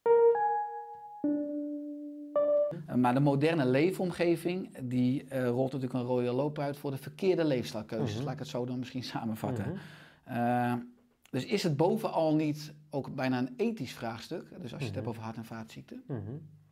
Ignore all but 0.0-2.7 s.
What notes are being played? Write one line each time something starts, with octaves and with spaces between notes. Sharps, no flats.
A#4
G#5
D4
D5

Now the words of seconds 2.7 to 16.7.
Uh, maar de moderne leefomgeving, die eh, rolt natuurlijk een rode loop uit voor de verkeerde leefstijlkeuzes. Mhm. Laat ik het zo dan misschien samenvatten. Mhm. Dus is het bovenal niet ook bijna een ethisch vraagstuk? Dus als je het hebt over hart- en vaatziekten.